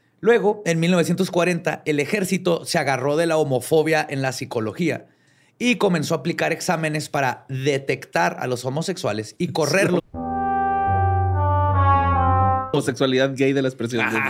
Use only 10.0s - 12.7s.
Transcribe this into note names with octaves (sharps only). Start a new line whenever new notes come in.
E2 G4
G2
F#2
D4
G2
F#2 C#4
F2
F2 C4
F#2
G2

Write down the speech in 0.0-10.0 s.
Luego, en 1940, el ejército se agarró de la homofobia en la psicología y comenzó a aplicar exámenes para detectar a los homosexuales y La correrlos.